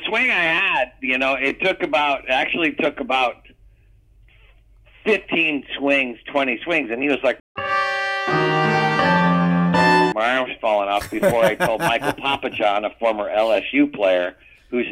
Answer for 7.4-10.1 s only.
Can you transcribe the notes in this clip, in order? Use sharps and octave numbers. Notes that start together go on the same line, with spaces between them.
G4 C#5 D5
D#3 F#4 D#6
A2 A4
F2 C#5 D5 G5 A5
D4 F#4 B4 C5 D#5 A5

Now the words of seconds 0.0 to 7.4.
swing I had, you know, it took about actually took about fifteen swings, twenty swings, and he was like